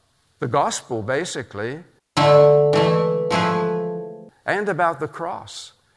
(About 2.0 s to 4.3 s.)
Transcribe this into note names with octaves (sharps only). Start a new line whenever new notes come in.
D3 A3 E4
E3 A3 E4
F3 A3 E4 G#4 B4